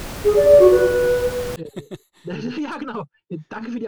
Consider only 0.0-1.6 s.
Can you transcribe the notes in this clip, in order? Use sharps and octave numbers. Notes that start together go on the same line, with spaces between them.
G#4
D5
D5
F#4
B4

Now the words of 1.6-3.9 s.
Äh, ja, genau. Danke für die